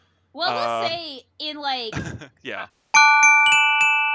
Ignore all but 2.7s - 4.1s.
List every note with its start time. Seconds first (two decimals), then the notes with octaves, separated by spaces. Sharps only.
2.94 A5 D6 F#6 D7
3.23 D7
3.46 F#7
3.52 E7
3.81 E7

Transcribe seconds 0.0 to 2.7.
Well, let's Uh, say in like Yeah.